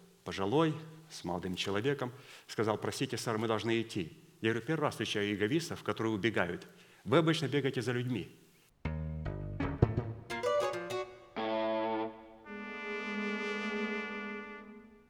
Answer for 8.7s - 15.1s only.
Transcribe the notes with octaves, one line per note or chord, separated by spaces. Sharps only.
D#2
G1
D1 B1 D3 C#4
G#2 A3
A2
A#3 F4
B4 D5
F#4 G#4 B4 C#5
F3
D4 F#4
A2
G#3 A3 B3 D4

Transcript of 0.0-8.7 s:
пожилой, с молодым человеком, сказал, простите, сэр, мы должны идти. Я говорю, первый раз встречаю эгоистов, которые убегают. Вы обычно бегаете за людьми.